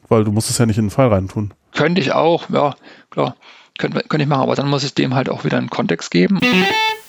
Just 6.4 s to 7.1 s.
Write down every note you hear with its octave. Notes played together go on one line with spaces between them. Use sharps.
B3
F#3
G4
A4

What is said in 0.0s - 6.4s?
Weil du musst es ja nicht in den File reintun. Könnte ich auch, ja, klar. Könnte, könnte ich machen, aber dann muss ich dem halt auch wieder einen Kontext geben